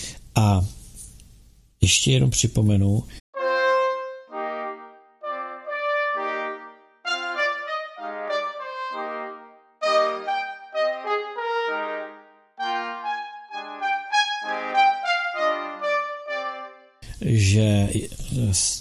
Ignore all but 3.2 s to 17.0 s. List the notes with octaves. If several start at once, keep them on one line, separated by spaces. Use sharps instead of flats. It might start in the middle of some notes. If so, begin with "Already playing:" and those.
C4 F4 C5
A#3 D#4 G4
C4 F4 D5
D5
A#3 D#4 G4
C4 F4 F5
D5
D#5
G#3 D#4 G4 F5
D5
C5
A#3 D#4 G4
G3 A#3 D#4 G4 D#5
G5
C4 G4 D#5
G#4
A#4
G#3 D#4 G4
A#3 G5
F4
G#5
G#3 D4 G4 G#5
G5
G#5
G#3 C4 D#4 G4 G#5
G5
F5
G3 D4 F4 D#5
D5
C4 G4 D5